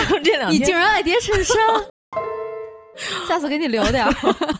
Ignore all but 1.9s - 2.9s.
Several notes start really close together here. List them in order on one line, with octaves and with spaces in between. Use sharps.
C6 E5 A#4 A4